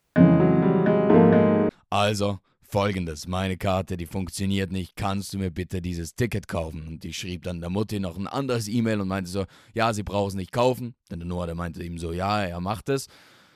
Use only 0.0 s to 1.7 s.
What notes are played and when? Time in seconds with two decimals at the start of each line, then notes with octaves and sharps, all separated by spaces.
0.16 F2 C#3 E3 G#3
0.40 F#3
0.62 G3
0.86 G#3
1.10 G#2 F3 A3 A#3
1.33 G#3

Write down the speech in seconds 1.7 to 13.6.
also folgendes, meine Karte, die funktioniert nicht, kannst du mir bitte dieses Ticket kaufen? Und ich schrieb dann der Mutti noch ein anderes E-Mail und meinte so, ja, sie braucht es nicht kaufen. Denn der Noah, der meinte ihm so, ja, er macht es.